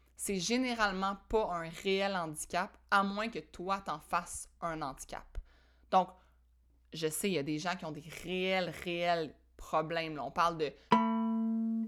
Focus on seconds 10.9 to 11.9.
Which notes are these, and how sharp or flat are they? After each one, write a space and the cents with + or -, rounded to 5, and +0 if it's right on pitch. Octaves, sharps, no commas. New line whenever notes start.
A3 +40 B5 +0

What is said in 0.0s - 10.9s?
c'est généralement pas un réel handicap, à moins que toi t'en fasses un handicap. Donc, je sais, il y a des gens qui ont des réels, réels problèmes. On parle de.